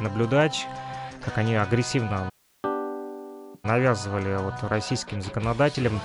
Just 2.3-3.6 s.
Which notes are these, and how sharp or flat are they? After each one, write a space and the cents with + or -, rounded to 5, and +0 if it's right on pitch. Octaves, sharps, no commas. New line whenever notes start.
B3 +0 D4 +0 G4 +0